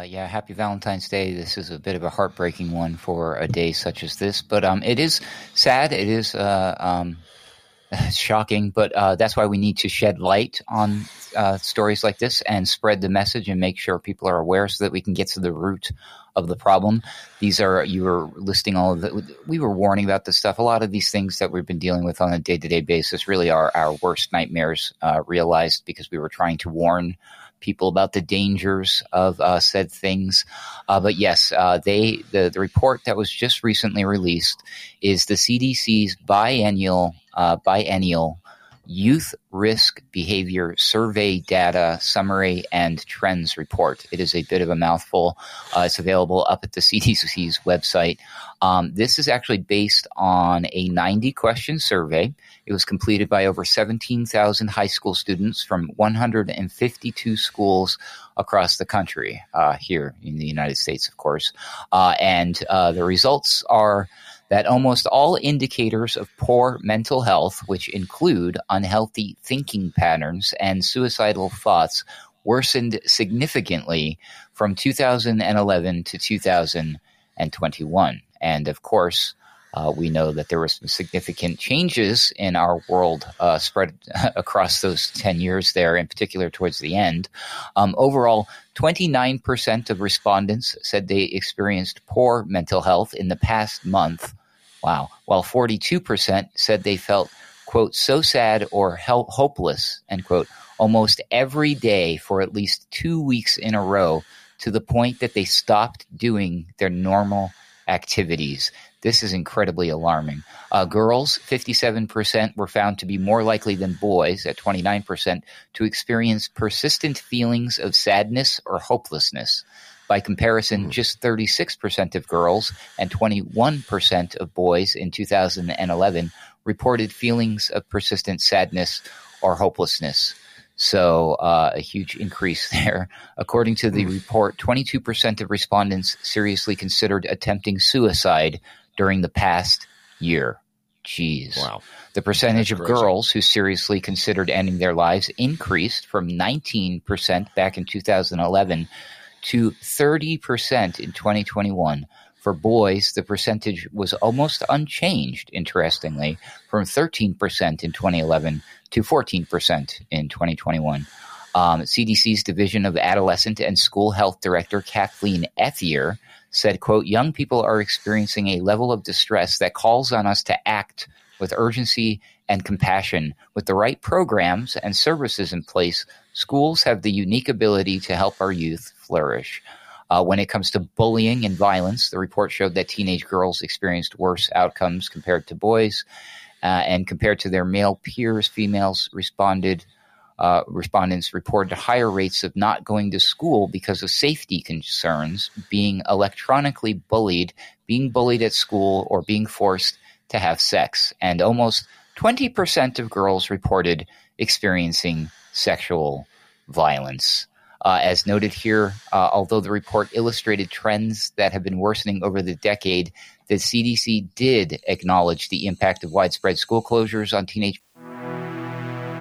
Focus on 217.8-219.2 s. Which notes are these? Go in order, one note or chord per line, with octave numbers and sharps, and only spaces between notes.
B2 E3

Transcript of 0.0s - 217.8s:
yeah, happy Valentine's Day. This is a bit of a heartbreaking one for a day such as this, but um, it is sad. It is uh, um, shocking, but uh, that's why we need to shed light on uh, stories like this and spread the message and make sure people are aware so that we can get to the root of the problem. These are you were listing all of the. We were warning about this stuff. A lot of these things that we've been dealing with on a day to day basis really are our worst nightmares uh, realized because we were trying to warn people about the dangers of uh, said things. Uh, but yes, uh, they the, the report that was just recently released is the CDC's biennial uh, biennial Youth Risk Behavior Survey Data Summary and Trends Report. It is a bit of a mouthful. Uh, it's available up at the CDC's website. Um, this is actually based on a 90 question survey. It was completed by over 17,000 high school students from 152 schools across the country, uh, here in the United States, of course. Uh, and uh, the results are that almost all indicators of poor mental health, which include unhealthy thinking patterns and suicidal thoughts, worsened significantly from 2011 to 2021. And of course, uh, we know that there were some significant changes in our world uh, spread across those 10 years there, in particular towards the end. Um, overall, 29% of respondents said they experienced poor mental health in the past month, Wow. While 42% said they felt, quote, so sad or hopeless, end quote, almost every day for at least two weeks in a row to the point that they stopped doing their normal activities. This is incredibly alarming. Uh, girls, 57% were found to be more likely than boys, at 29%, to experience persistent feelings of sadness or hopelessness. By comparison, mm-hmm. just 36% of girls and 21% of boys in 2011 reported feelings of persistent sadness or hopelessness. So uh, a huge increase there. According to the report, 22% of respondents seriously considered attempting suicide during the past year. Jeez. Wow. The percentage That's of crazy. girls who seriously considered ending their lives increased from 19% back in 2011 to 30% in 2021. For boys, the percentage was almost unchanged, interestingly, from 13% in 2011 to 14% in 2021. Um, CDC's Division of Adolescent and School Health Director Kathleen Ethier said, quote, young people are experiencing a level of distress that calls on us to act with urgency and compassion. With the right programs and services in place, schools have the unique ability to help our youth flourish. Uh, when it comes to bullying and violence, the report showed that teenage girls experienced worse outcomes compared to boys. Uh, and compared to their male peers, females responded. Uh, respondents reported higher rates of not going to school because of safety concerns, being electronically bullied, being bullied at school, or being forced to have sex. And almost 20% of girls reported experiencing sexual violence. Uh, as noted here, uh, although the report illustrated trends that have been worsening over the decade, the CDC did acknowledge the impact of widespread school closures on teenage